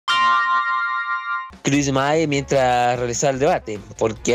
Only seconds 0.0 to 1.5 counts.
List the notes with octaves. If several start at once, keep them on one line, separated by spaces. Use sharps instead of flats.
C6 D6 F6 A#6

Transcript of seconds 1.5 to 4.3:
Cruz y Mae mientras realizaba el debate, porque